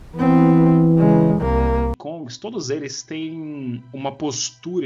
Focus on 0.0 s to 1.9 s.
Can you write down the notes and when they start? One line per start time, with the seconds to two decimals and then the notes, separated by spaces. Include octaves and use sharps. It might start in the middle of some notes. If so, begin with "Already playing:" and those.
0.15 E3 B3 C4
0.98 C#3 G#3
1.37 C2 A#3